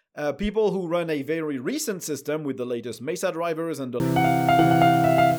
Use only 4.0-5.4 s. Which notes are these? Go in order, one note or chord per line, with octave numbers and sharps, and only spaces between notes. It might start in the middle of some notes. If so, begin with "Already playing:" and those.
Already playing: C3 E3
F#5
F5
F5
C3 E3 F#5
F#5
F5
E5
F5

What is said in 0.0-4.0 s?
uh, people who run a very recent system with the latest Mesa drivers and the